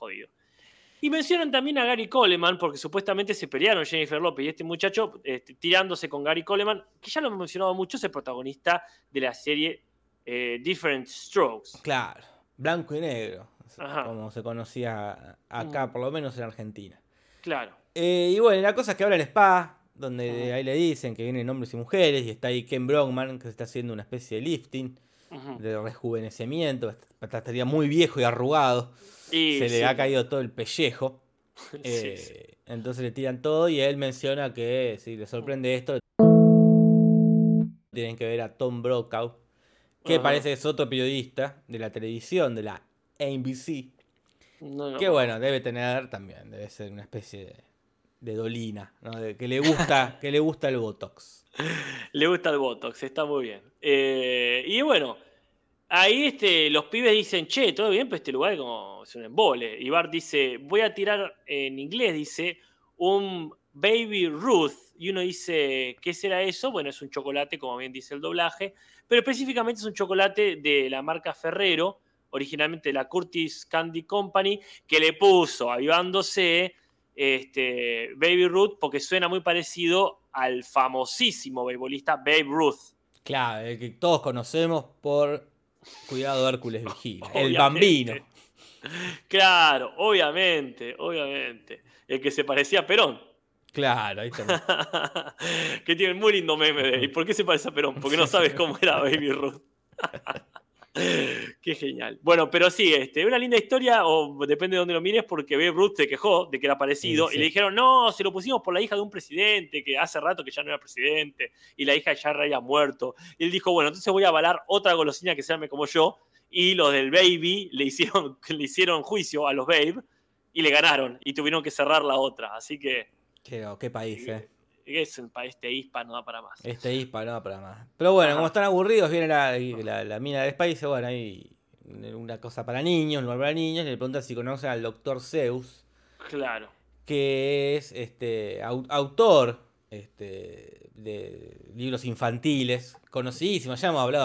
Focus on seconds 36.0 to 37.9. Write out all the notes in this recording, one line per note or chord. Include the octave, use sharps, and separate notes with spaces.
E3 A3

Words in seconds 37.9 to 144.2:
tienen que ver a Tom Brokaw, que Ajá. parece que es otro periodista de la televisión, de la No, no. que bueno, debe tener también, debe ser una especie de, de dolina, ¿no? De que le gusta, que le gusta el Botox. Le gusta el Botox, está muy bien. Eh, y bueno, ahí este, los pibes dicen, che, todo bien, pero este lugar es como es un embole. Y Bart dice, voy a tirar en inglés, dice, un Baby Ruth. Y uno dice, ¿qué será eso? Bueno, es un chocolate, como bien dice el doblaje, pero específicamente es un chocolate de la marca Ferrero, originalmente de la Curtis Candy Company, que le puso, avivándose, este, Baby Ruth, porque suena muy parecido al famosísimo beisbolista Babe Ruth. Claro, el que todos conocemos por Cuidado Hércules Vigila, el bambino. Claro, obviamente, obviamente. El que se parecía a Perón. Claro, ahí está. que tiene muy lindo meme de ¿y por qué se parece a Perón? Porque no sabes cómo era Baby Ruth. Qué genial. Bueno, pero sí, este, una linda historia, o depende de dónde lo mires, porque Babe Ruth se quejó de que era parecido Sí, y le dijeron, no, se lo pusimos por la hija de un presidente, que hace rato que ya no era presidente, y la hija ya había muerto. Y él dijo, bueno, entonces voy a avalar otra golosina que se llame como yo, y los del Baby le hicieron, le hicieron juicio a los Babe y le ganaron, y tuvieron que cerrar la otra. Así que Qué, qué país, eh. País este ISPA, no da para más. Este ISPA no para más. Pero bueno, Ajá. como están aburridos, viene la, la, la mina del Spice, bueno, ahí una cosa para niños, un lugar para niños, y le pregunta si conoce al doctor Zeus, Claro. que es este au- autor este, de libros infantiles, conocidísimo, ya hemos hablado